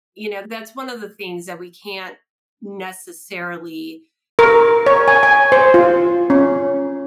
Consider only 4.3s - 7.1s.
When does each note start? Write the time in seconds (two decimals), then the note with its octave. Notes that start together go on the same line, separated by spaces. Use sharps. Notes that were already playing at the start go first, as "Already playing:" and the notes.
4.39 A#4
4.86 C#5
5.08 G#5
5.23 G#5
5.52 C5
5.74 F4
6.30 C#4